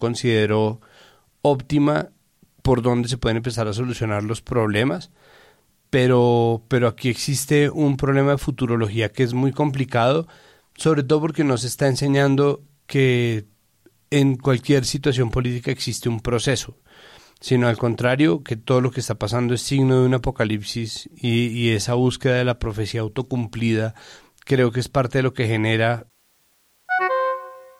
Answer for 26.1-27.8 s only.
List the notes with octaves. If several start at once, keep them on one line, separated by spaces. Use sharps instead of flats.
F#5
F#4
C5